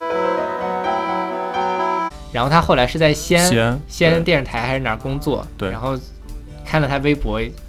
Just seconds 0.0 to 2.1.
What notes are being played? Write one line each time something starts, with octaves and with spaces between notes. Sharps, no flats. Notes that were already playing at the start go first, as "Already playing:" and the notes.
Already playing: E4 B4
F#3 B4
C5
B3 D#5
F#3 F#5
E4 G5
F#3 F#5
B3
F#3 G5
E4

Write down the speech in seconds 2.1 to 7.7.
然后他后来是在西安西安对。电视台还是哪儿工作，对。然后看了他微博，